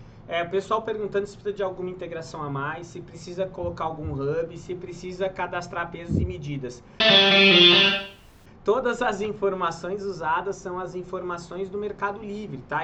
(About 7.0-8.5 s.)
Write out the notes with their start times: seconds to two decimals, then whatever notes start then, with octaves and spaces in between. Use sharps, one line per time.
7.01 A3
7.11 G3
7.32 G3
7.51 F3
7.73 G3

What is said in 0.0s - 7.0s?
É, o pessoal perguntando se precisa de alguma integração a mais, se precisa colocar algum hub, se precisa cadastrar pesos e medidas.